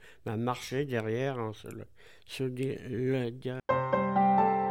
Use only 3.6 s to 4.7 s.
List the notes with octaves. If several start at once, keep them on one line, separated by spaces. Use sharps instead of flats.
C3 C5 C6
G3 C5 C6
G3 G4 G5
G3 A4 A5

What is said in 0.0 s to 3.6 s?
bah, marcher derrière hein, ce, ce, le, le,